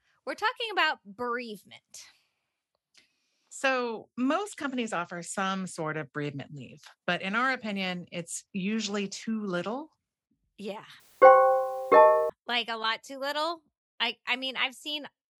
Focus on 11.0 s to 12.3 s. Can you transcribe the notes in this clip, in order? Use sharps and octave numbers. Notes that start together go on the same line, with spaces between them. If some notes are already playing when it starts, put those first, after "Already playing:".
G4 C5 G5 C6
G4 A#4 D#5 A5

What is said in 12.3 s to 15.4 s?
like a lot too little. I I mean, I've seen